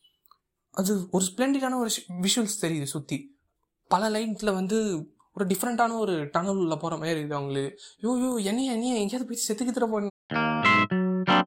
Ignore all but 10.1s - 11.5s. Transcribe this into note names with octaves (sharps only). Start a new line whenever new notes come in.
D#2 A#3
B1 G#2 E5 C6
F#3
F#3 G3 A#3 C4 D4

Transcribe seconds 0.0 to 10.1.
அது ஒரு ஸ்ப்ளெண்டிடான ஒரு விஷுவல்ஸ் தெரியுது சுற்றி பல லைட்டில் வந்து ஒரு டிஃப்ரெண்ட்டான ஒரு டனல் உள்ள போகிற மாதிரி இருக்குது அவங்களுக்கு யோ யோ என்னைய என்னைய எங்கேயாவது போய் செத்துக்கு தர